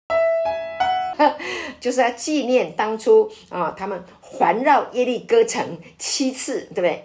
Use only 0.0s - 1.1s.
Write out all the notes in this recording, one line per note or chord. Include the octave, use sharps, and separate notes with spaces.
E5
G#5
F#5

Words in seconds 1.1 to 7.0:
就是要纪念当初啊，他们环绕耶利哥城七次，对不对？